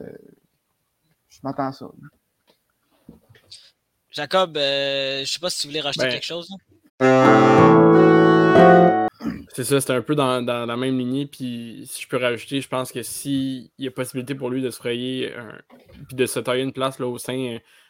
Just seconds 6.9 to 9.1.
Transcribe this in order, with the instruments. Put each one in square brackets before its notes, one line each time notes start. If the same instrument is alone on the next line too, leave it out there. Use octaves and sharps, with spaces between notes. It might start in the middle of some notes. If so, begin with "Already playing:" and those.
[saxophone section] C3
[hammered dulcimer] A2 D4
[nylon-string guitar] E3 A#3 [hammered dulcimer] C#5
[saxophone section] F#4
[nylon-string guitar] F3 G4 E5 [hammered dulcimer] D#5 F#5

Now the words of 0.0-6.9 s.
Euh, je m'attends à ça. Jacob, euh, je ne sais pas si tu voulais rajouter ben, quelque chose.